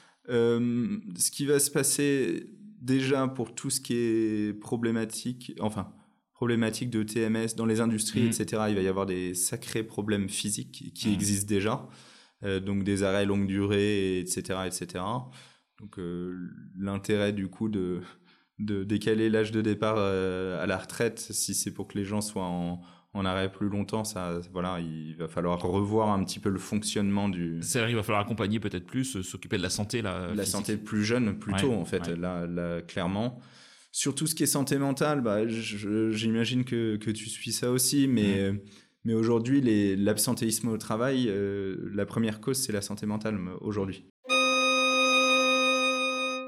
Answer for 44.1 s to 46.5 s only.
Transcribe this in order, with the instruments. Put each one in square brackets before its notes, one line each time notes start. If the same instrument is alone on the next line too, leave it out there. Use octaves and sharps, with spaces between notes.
[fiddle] C4 D#6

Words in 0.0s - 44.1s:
Euh, ce qui va se passer déjà pour tout ce qui est problématique, enfin problématique de TMS dans les industries, mmh. etc. Il va y avoir des sacrés problèmes physiques qui mmh. existent déjà, euh, donc des arrêts longue durée, etc., etc. Donc euh, l'intérêt du coup de de décaler l'âge de départ euh, à la retraite, si c'est pour que les gens soient en, en, arrêt plus longtemps, ça, voilà, il va falloir revoir un petit peu le fonctionnement du. C'est vrai, il va falloir accompagner peut-être plus, euh, s'occuper de la santé là. La santé plus jeune, plus tôt en fait, là, là, clairement. Sur tout ce qui est santé mentale, bah, j'imagine que, que tu suis ça aussi, mais. Mais aujourd'hui, l'absentéisme au travail, euh, la première cause, c'est la santé mentale aujourd'hui.